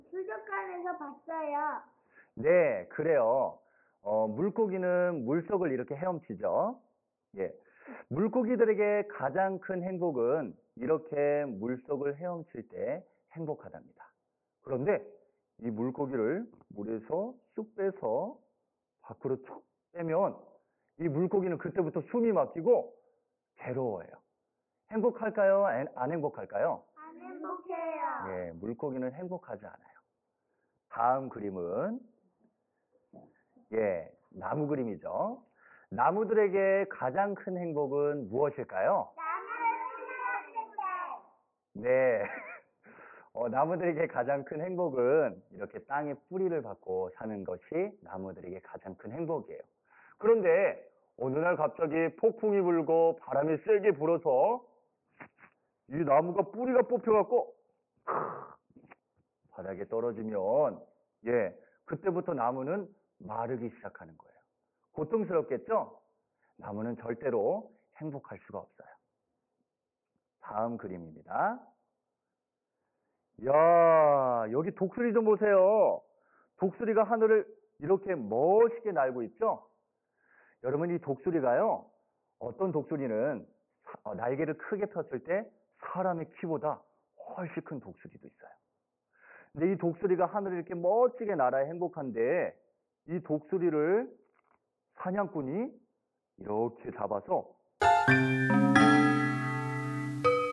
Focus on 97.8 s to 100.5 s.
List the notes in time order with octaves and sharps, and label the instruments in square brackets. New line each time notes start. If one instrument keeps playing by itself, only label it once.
[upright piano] G#4 F5 A5 [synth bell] F#6
[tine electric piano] C3 [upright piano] G6 A6 D7
[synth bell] G#3 C#4
[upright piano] A3 G#6 [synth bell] D4 D#6 B6
[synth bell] B4 [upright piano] D#6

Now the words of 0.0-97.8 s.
수족관에서 봤어요. 네, 그래요. 어, 물고기는 물속을 이렇게 헤엄치죠. 예. 물고기들에게 가장 큰 행복은 이렇게 물속을 헤엄칠 때 행복하답니다. 그런데 이 물고기를 물에서 쑥 빼서 밖으로 툭 빼면 이 물고기는 그때부터 숨이 막히고 괴로워해요. 행복할까요? 안- 안 행복할까요? 안 행복해요. 예, 물고기는 행복하지 않아요. 다음 그림은 예, 나무 그림이죠. 나무들에게 가장 큰 행복은 무엇일까요? 네. 어, 나무들에게 가장 큰 행복은 이렇게 땅에 뿌리를 받고 사는 것이 나무들에게 가장 큰 행복이에요. 그런데 어느 날 갑자기 폭풍이 불고 바람이 세게 불어서 이 나무가 뿌리가 뽑혀갖고 바닥에 떨어지면 예 그때부터 나무는 마르기 시작하는 거예요. 고통스럽겠죠? 나무는 절대로 행복할 수가 없어요. 다음 그림입니다. 야 여기 독수리 좀 보세요. 독수리가 하늘을 이렇게 멋있게 날고 있죠? 여러분 이 독수리가요. 어떤 독수리는 사- 어, 날개를 크게 폈을 때 사람의 키보다 훨씬 큰 독수리도 있어요. 근데 이 독수리가 하늘을 이렇게 멋지게 날아야 행복한데 이 독수리를 사냥꾼이 이렇게 잡아서